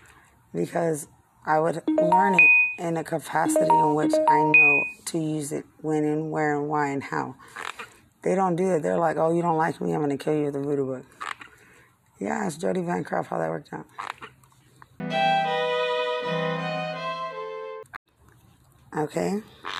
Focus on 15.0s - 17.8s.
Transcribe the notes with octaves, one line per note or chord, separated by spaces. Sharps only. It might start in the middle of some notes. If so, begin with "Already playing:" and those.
Already playing: E3 G3 B3
E5 G5
B4 D#5
E3 G3 C4 B4 D#5
D#5 F#5
C5 E5
A4 C5